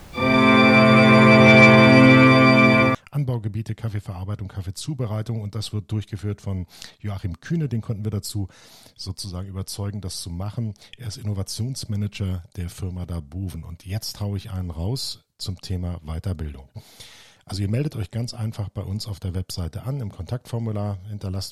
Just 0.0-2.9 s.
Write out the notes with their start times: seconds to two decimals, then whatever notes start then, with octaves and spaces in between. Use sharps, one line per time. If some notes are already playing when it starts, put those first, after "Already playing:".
0.16 A2 C3 D6